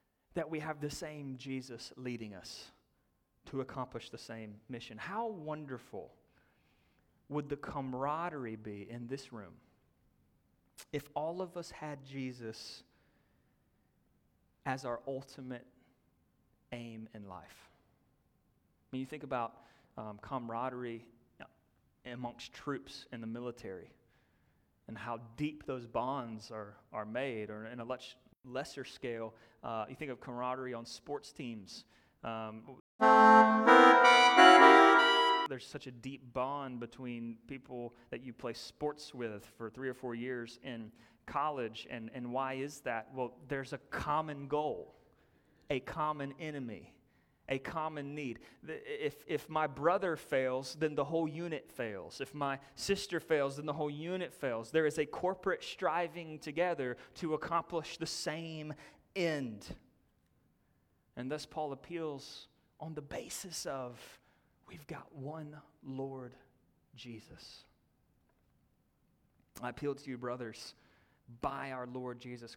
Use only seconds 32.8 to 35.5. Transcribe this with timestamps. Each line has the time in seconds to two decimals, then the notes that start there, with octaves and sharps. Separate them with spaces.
33.01 A3 C4
33.66 B3 C4 E4 A#4
34.04 F#5 B5 D6
34.37 C#4 E4 F#4 F5 F#6
34.61 E4 G4 A#4
34.98 B5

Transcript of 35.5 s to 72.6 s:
there's such a deep bond between people that you play sports with for three or four years in college. And, and why is that? Well, there's a common goal, a common enemy, a common need. If, if my brother fails, then the whole unit fails. If my sister fails, then the whole unit fails. There is a corporate striving together to accomplish the same end. And thus, Paul appeals on the basis of we've got one Lord Jesus. I appeal to you, brothers, by our Lord Jesus